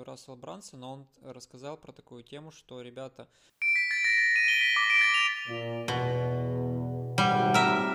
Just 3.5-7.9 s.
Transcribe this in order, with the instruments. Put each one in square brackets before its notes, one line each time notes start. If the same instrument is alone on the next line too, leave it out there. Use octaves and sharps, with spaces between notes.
[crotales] D7
B6
A6
A#6
A6
D#7
G7
B6
D6
D7
A6
F7
[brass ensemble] A#2
[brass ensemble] E2 [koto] B2
[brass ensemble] G#1 A2 F#5 [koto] G3
[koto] A#4 E5